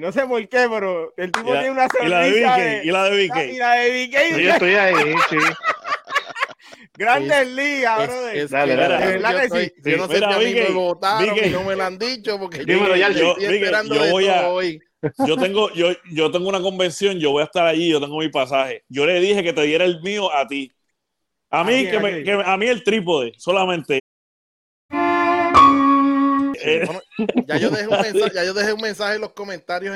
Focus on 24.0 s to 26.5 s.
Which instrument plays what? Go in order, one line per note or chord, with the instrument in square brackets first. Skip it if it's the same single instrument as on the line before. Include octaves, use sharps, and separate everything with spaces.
[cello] D4 F4
[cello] C#4 [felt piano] C#6 D6